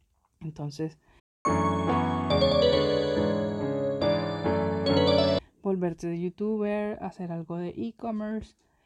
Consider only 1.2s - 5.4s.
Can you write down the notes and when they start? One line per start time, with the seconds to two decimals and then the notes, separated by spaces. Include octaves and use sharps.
1.45 F#2 E3 A3 D4 C#6
1.87 F#2 E3 B3
2.30 E2 C#3 G#3 D5
2.41 C#5
2.51 D5
2.62 B4
2.73 D3 G#3 D4 C#5
3.16 G#2 E3 G#3 D4
3.59 C#3 G#3 D4
4.01 G#2 E3 G#3 D4 D5
4.44 F#2 E3 A3 E4
4.86 F#2 D3 A3 C#4 C#5
4.97 B4
5.07 D5
5.18 E5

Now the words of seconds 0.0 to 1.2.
Entonces,